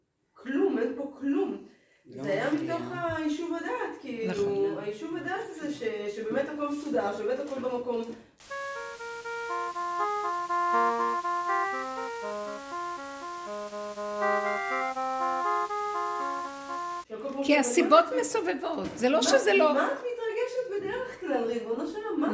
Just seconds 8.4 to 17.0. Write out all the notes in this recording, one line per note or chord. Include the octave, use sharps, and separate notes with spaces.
C#5
A#4
A#4
A#4
F4
F4
G#4
F4
F4
A#3
F4
F4
G4
C4
A#4
G#3
C#4
F4
C#4
F4
G#3
G#3
G#3
G4
F5
C4
C4
F4
G#4
G#4
F4
C#4
C#4
F4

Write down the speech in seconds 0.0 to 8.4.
כלום, אין פה כלום. זה היה מתוך היישוב הדעת, כאילו, נכון. היישוב הדעת הזה ש- שבאמת הכל מסודר, שבאמת הכל במקום,